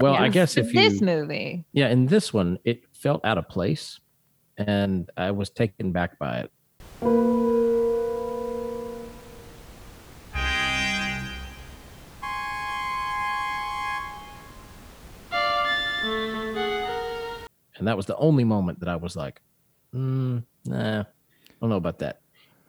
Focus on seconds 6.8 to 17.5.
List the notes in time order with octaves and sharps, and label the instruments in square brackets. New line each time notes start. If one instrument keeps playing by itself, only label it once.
[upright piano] A#3 B4
[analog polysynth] C2 [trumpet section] G#3 G#4 G5
[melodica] G#5 C6 C#6
[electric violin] D5 F5
A6
A3
G#4 F#5
A#4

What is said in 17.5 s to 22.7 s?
and that was the only moment that I was like, mm, "Nah, I don't know about that."